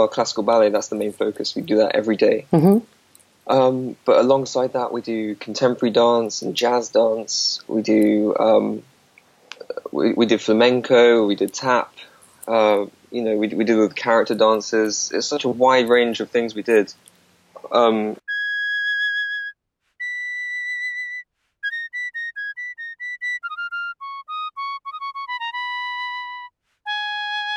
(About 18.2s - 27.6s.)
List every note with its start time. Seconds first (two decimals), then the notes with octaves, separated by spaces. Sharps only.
18.28 G#6
20.00 B6
21.63 G#6
21.71 A#6
21.93 B6
22.14 A#6
22.36 G#6
22.57 B6
22.78 A#6
23.00 B6
23.21 B6
23.43 F6
23.50 D#6
23.57 F6
23.71 F6
24.01 C#6
24.28 D#6
24.57 C#6
24.85 C#6
24.92 D#6
25.00 C#6
25.15 C#6
25.28 B5
25.40 A#5
25.53 B5
26.86 G#5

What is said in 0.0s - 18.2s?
our classical ballet; that's the main focus. We do that every day. Mm-hmm. Um, but alongside that, we do contemporary dance and jazz dance. We do um, we, we did flamenco. We did tap. Uh, you know, we we did the character dances. It's such a wide range of things we did um,